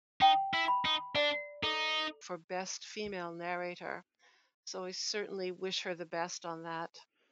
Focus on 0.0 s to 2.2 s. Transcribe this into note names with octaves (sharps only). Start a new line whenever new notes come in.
D#4 G5
E4
B5
D#4
D4 D5
D#4 A4